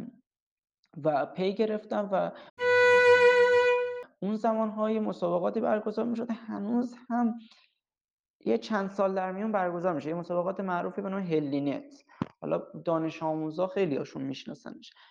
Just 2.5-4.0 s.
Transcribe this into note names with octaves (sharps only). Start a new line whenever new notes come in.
B4